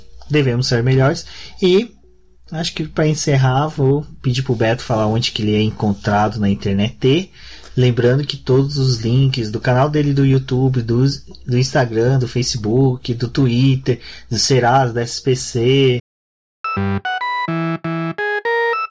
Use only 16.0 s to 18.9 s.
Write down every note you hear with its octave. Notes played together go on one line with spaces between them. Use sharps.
E6
G2
F#5
B5
E3
E3
G#4
A#4
E6